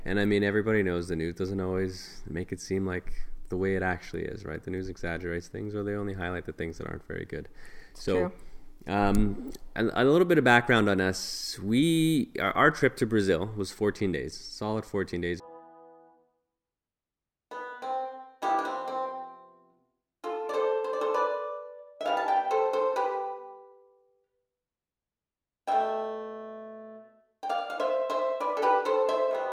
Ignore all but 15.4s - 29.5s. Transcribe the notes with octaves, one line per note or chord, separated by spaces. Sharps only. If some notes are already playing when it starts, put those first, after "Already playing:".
Already playing: E3 B3
B3
C4
C3 F3 B3 E4 G4
D4
C4
C4
F4 A4
D5
A4 C5
C5
D5
A4 C5
B4 D5
E5
E3 G3 B3 F5
A5
E5 G5
A4 C5
A4 C5
G4 B4
B2 A3 E5 G5
G5
D5 F5
F5
C5 E5
C5 E5
B4 D5
A4
G4 B4
A4 C5
C5 E5
B2 G3 B3